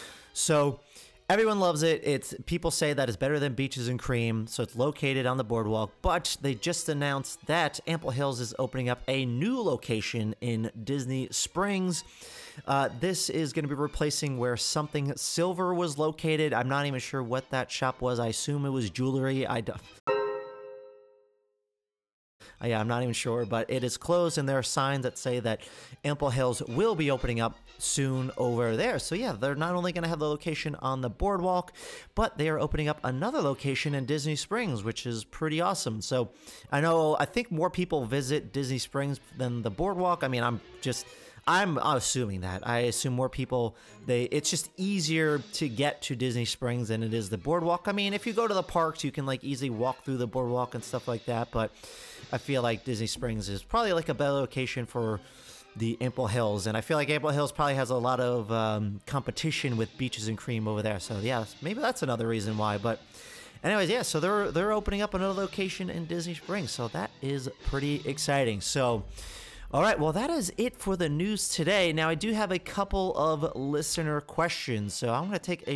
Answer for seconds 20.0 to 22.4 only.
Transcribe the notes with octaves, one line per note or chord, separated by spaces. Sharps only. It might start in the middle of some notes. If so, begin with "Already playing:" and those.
G#4 C5 A#5 E6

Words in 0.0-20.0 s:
So everyone loves it. It's people say that it's better than Beaches and Cream, so it's located on the boardwalk. But they just announced that Ample Hills is opening up a new location in Disney Springs. Uh, this is going to be replacing where something silver was located. I'm not even sure what that shop was. I assume it was jewelry. I don't.